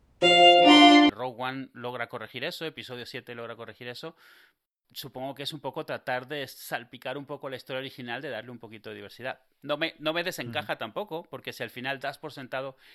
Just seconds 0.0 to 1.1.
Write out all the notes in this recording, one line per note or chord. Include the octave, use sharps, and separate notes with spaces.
F3 F5
D4 F4 A#5 C6